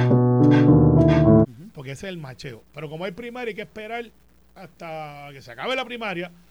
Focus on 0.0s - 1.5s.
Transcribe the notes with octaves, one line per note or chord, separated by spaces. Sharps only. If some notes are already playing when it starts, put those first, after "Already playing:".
Already playing: B2 B3
B2
D3
D#2
E4
A2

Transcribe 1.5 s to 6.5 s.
porque ese es el macheo. Pero como hay primaria, hay que esperar hasta que se acabe la primaria